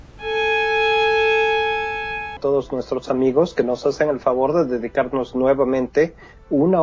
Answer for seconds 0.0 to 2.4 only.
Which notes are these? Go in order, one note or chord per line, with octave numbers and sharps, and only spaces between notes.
A4 G#5